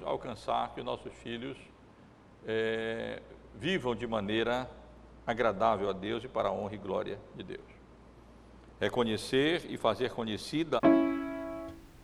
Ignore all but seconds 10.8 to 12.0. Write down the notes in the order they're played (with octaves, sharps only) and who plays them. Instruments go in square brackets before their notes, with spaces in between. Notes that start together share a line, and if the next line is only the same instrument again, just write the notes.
[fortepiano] C#4 E4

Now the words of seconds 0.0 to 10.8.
alcançar que os nossos filhos é, vivam de maneira agradável a Deus e para a honra e glória de Deus reconhecer e fazer conhecida